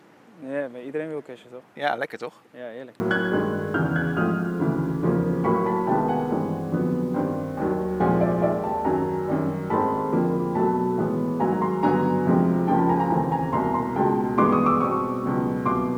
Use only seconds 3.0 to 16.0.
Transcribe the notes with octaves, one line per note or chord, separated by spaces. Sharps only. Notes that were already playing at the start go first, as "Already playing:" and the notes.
Already playing: A2 F#3 A#3
F#6 G#6
G2 D#3 G#3
E2 C#3 E3 F6 G6
F#6 G#6
G#2 F3 A3 C4 D#6 F6
D2 C#3 E3 A3
E2 C#3 F3 A#3
A2 F#3 A#3 B5 C#6
A5 B5
C2 C3 D#3 G#3 B3 G5 A5
F#5 G#5
G2 E3 G#3 C4
F2 D3 F#3 B3
G2 D#3 G3 C4
D#2 D#3 F#3
C2 A#2 F3 G#3 F#5 G#5
D5 E5
D#2 D#3 G#3 D5 E5
G5 A5
F#2 D#3 F#3 G#5 A#5
F#2 D#3 G3
G#2 D#3 G#3 C4 A5 B5
F2 D3 F3 A#3
B2 F#3 A3 A5 B5
A2 E3 G#3 B3
G#2 D#3 F#3 G#5 A#5
A#5 C6
G2 D3 F#3 B3 G#5 A#5
F2 C3 F3 G#3
C#2 C#3 F3 A#3 G5 A5
A5 B5
G#5 A#5
G#5 A#5
D#2 C#3 E3 A3 C4 G#5 A#5
G#5 A#5
C2 B2 G3 A#3 A#5 C6
A#5 C6
C#2 B2 G#3 G5 A5
G2 E3 G#3 B3 C6 D6
C#6 D#6
D6 E6
B2 G3 C4 C#6 D#6
C#2 B2 F#3 B3
C2 B2 F#3 B3 C6 D6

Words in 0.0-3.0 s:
Ja, maar iedereen wil cashen, toch? Ja, lekker toch? Ja, eerlijk.